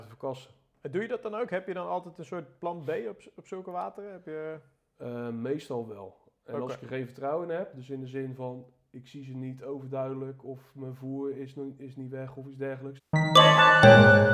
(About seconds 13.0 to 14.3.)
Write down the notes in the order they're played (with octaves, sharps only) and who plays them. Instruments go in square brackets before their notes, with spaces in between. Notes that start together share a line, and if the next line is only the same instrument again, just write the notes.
[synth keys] D#3 B6
[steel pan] C5 D#5 A5 [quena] C#5 [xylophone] D6 F#7
[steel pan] A5 [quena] F#6
[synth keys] A#2 G#3 [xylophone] C#5 [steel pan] G5
[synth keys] G#2